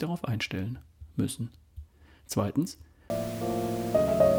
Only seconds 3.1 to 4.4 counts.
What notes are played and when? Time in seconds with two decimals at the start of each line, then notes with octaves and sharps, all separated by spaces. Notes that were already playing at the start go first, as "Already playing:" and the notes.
Already playing: A2 F3 A#3 D5 E5
3.41 A2 F3 A#3
3.95 D#2 C#3 F#3 A3 C#4 D#5
4.08 E5
4.20 C#5 D#5